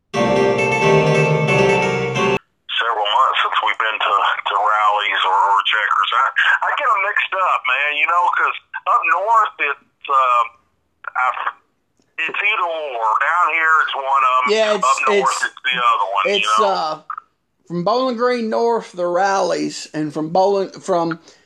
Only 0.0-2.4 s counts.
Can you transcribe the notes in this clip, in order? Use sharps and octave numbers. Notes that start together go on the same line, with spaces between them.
C2 A#2 A3 G4
G4
A4
A4
D2 C3 D#3 A3 G4
G4
A4
C2 C3 F#3 A4
G4
A4
A#4
C3 F#3 A3 C5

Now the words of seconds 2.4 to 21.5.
several months since been to to Rally's or, or checkers. I I get them mixed up, man. You know, because up north, it's um, I, it's either or. Down here, it's one of them. Yeah, it's- up north, it's- it's, the other one. It's you know? uh from Bowling Green north the Rally's, and from Bowling from